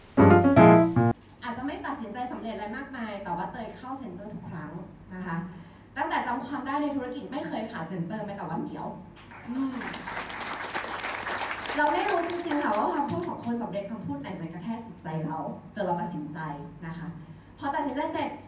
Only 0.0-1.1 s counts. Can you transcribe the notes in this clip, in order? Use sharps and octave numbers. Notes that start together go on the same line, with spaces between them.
G2 F3 G#3 C#4
F4
C#4
A#2 F3 G#3 E4
A#2